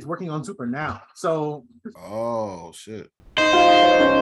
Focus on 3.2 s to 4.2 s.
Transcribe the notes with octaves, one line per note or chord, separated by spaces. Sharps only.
D#4 C5 D#5
F4 F5
D#4 D#5
C#5
D#5
C#4 C#5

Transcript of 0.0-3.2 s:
working on Super now. So oh shit.